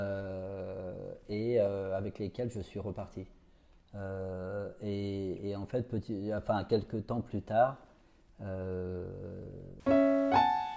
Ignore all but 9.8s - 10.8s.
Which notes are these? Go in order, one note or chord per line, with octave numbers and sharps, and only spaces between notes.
C#4 E5
F#5 G#5 A5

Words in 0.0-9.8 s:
et avec lesquels je suis reparti. Euh, et, en fait, petit, enfin, quelques temps plus tard, euh,